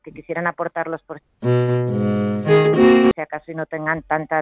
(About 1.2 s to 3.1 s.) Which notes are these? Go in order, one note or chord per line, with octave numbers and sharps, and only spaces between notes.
B2
G#2
D#3 G#4
A#3 C4 F#4